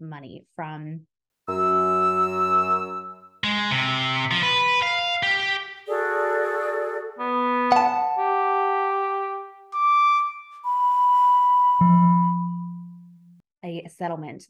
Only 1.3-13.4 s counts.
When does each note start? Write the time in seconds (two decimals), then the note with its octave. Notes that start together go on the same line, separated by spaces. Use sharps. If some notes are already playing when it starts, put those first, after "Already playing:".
1.49 F#2 E6
3.44 G#3
3.71 C3
4.31 F3
4.43 B4
4.82 F5
5.23 G4
5.86 F#4 G#4 A4 D5
7.19 B3
7.72 F#5 A5
8.18 G4
9.74 D6
10.65 B5
11.81 F3